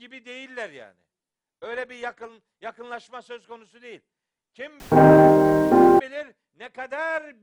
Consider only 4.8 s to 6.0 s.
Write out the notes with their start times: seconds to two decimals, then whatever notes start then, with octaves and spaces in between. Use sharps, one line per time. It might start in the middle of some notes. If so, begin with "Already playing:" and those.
4.92 D#3 G3 C4 D#4
5.71 G3 C4 F4